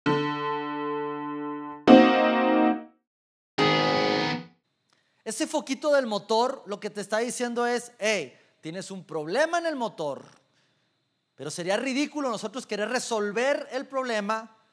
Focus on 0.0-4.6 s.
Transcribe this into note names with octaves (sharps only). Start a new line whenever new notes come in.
D3
A#3 C4 D#4 F#4
G#1 D#3 B3 G#4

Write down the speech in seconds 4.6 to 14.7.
Ese foquito del motor lo que te está diciendo es, hey, tienes un problema en el motor, pero sería ridículo nosotros querer resolver el problema